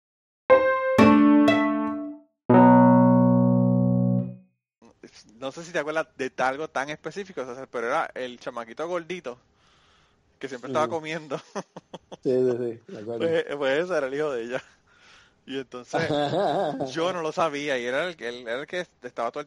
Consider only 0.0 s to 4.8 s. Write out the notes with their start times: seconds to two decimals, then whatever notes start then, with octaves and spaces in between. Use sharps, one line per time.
0.50 C5
0.98 A3 D4
1.48 E5
2.50 B2 F#3